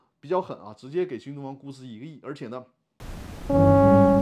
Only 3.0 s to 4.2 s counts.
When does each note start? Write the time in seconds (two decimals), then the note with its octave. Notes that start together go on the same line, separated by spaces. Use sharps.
3.50 G1 D#3 E3 C#4
3.81 A1 G#2 G3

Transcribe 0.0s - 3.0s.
比较狠啊，直接给新东方估值一个亿，而且呢